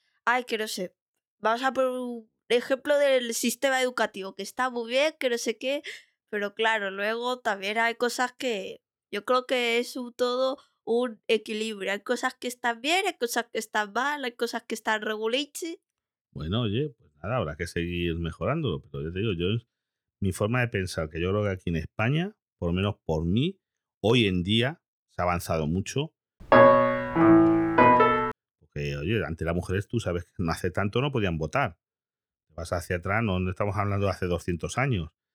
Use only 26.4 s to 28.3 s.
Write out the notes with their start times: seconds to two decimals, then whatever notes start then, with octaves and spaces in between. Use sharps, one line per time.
26.52 B2 C#5
27.16 A2 E3
27.78 B2 B4
28.00 A4